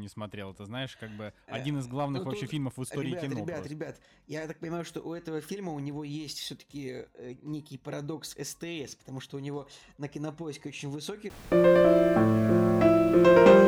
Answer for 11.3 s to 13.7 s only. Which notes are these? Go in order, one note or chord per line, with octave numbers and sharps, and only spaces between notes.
F3 D5
C5
D5
E4
A2
F3
E4 E5
F3
C5
A#4
G3 C5